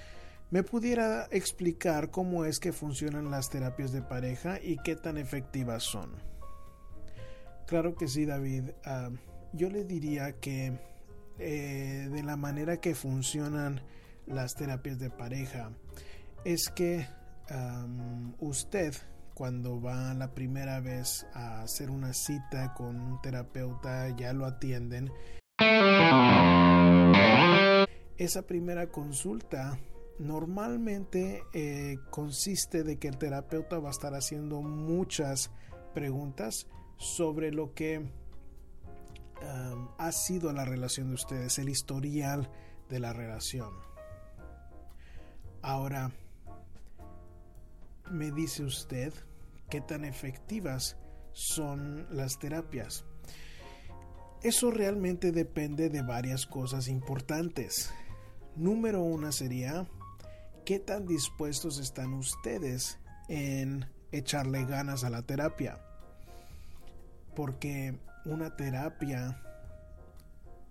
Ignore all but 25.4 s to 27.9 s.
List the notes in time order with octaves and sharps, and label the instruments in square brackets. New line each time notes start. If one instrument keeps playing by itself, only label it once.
[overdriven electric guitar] A3
G3
E3
C3
B2
G2
F2
G2
A2
B2
F3
G3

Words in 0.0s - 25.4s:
¿Me pudiera explicar cómo es que funcionan las terapias de pareja y qué tan efectivas son? Claro que sí, David. Ah, yo le diría que eh, de la manera que funcionan las terapias de pareja es que usted cuando va la primera vez a hacer una cita con un terapeuta ya lo atienden